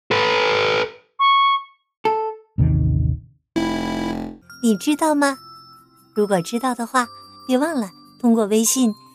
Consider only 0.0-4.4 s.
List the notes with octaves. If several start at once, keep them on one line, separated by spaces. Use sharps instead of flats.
A4 B4
C#6
A4
A1 D#2 C3 D#3
F1 E4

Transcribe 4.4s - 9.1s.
你知道吗？如果知道的话，别忘了通过微信